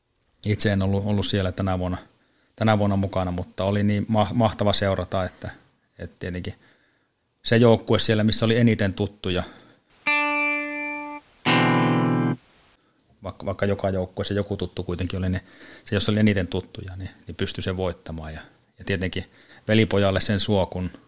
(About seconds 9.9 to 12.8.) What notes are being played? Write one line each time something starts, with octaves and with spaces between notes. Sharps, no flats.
D4
B2 D3 E3 C4